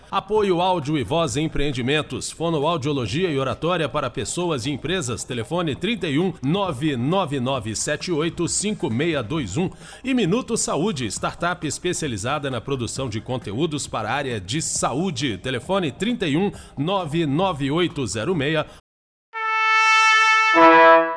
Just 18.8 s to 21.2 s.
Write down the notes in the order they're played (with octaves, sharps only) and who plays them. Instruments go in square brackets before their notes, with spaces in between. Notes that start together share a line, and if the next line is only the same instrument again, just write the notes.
[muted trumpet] A4
[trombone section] E3 E4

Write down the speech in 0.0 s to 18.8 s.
Apoio áudio e voz em empreendimentos, fonoaudiologia e oratória para pessoas e empresas. Telefone 31 99978 5621 e Minuto Saúde, startup especializada na produção de conteúdos para a área de saúde. Telefone 31 99806